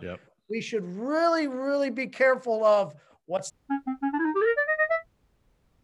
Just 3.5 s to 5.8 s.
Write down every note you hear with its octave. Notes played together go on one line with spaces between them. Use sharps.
C#4
C4
C#4
D4
E4
D#4
G4
A4
A#4
D5
D#5
D#5
E5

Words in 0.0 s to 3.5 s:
yep. we should really really be careful of what's